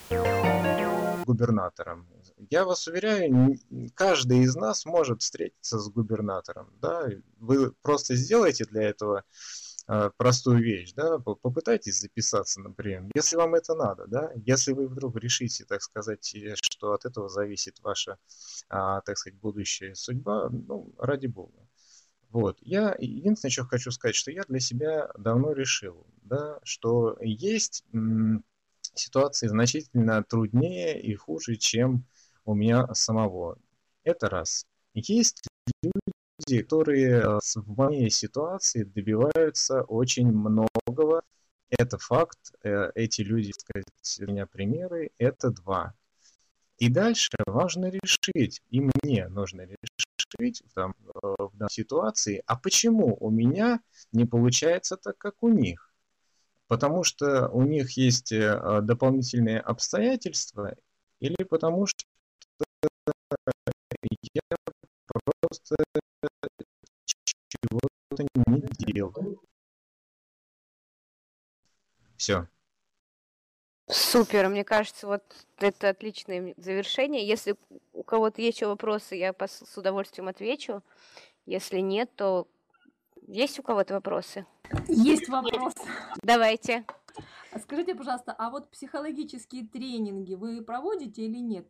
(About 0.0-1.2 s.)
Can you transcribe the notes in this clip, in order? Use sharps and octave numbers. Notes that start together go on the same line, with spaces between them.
F2 A#3
G2 C5 D5 F5 A#5
D#2 F3 D5 F#5 A#5
D#4 F4 C#5
B2 G#3